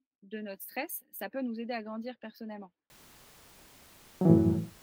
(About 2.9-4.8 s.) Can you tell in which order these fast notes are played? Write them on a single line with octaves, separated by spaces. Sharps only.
F#3 E3 A2 F#2